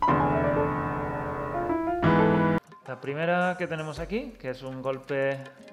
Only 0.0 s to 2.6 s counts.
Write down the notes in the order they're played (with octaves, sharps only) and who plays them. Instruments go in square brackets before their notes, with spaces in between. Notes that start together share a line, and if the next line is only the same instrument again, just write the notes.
[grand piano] B5
[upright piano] F1 E2 D3 [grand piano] C6
[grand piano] G#5
E5
D5
A4
F4
E4
F4
[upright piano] G#2 E3 B3 [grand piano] G#4
[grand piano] A4
B4